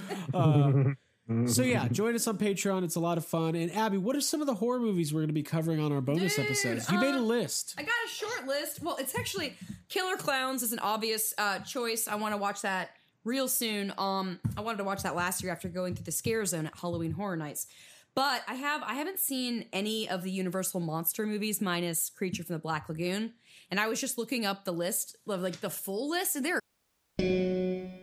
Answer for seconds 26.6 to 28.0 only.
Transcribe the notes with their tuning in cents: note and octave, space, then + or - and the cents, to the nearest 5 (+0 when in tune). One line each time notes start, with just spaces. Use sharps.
F#3 -10